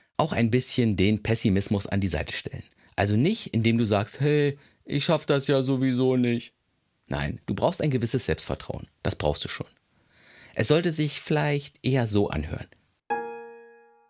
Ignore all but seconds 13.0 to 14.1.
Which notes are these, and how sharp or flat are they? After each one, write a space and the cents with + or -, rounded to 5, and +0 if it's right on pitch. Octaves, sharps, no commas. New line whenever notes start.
A#3 +0 G#5 +0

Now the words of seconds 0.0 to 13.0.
auch ein bisschen den Pessimismus an die Seite stellen. Also nicht, indem du sagst, hey, ich schaff das ja sowieso nicht. Nein, du brauchst ein gewisses Selbstvertrauen. Das brauchst du schon. Es sollte sich vielleicht eher so anhören.